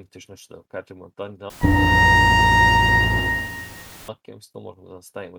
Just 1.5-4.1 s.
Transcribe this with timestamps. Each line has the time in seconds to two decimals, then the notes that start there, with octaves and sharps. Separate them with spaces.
1.63 A1 F2 D4 A#5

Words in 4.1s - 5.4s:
Alchemistu, možemo da nastavimo